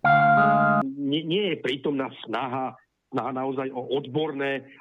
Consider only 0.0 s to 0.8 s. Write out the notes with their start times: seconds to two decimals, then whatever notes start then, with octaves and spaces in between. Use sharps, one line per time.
0.04 D2 F5
0.37 G#3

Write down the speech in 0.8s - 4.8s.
nie, nie je prítomná snaha na, naozaj o odborné,